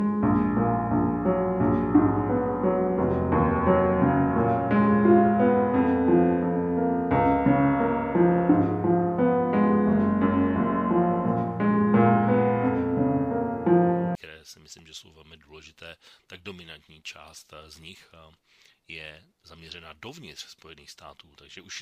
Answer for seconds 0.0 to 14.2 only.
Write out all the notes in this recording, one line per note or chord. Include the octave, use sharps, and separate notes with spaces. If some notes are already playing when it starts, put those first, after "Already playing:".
Already playing: G#3
A#1
A#2
A#1
F#3
A#1
G#2
B3
F#3
F1
D#2
F#3
C#3
A#2
G#3
F4
B3
F2
F3
F2
A#3
C#2
C#3
A#3
F3
G#2
F3
B3
G#3
F#1
F#2
F#1
F3
A#2
G#3
A#2
B3
F2
C#3
A#3
F3